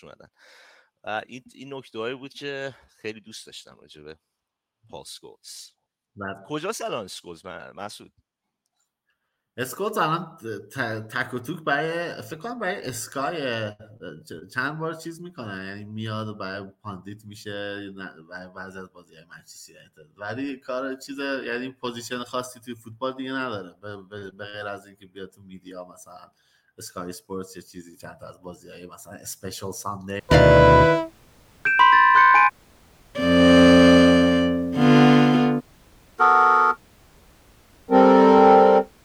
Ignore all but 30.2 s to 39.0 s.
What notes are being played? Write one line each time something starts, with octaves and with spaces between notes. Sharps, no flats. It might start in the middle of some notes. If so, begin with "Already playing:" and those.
D2 B2 D#3 E4 B4 D5 F5
G6 D7 E7
B5 C6 B6
A6
C6 F#6 G6 C#7
G#5 D7 D#7
F2 C4 D5
D3 B3 F4
B3 F#4 A4 A#4
G3 C4 A4 A#4